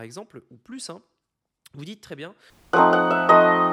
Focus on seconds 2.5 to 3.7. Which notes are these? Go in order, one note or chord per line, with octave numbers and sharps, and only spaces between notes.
F3 A3 C4 D#4 F#5
F#5
E5
F3 A3 C4 D#4 D#5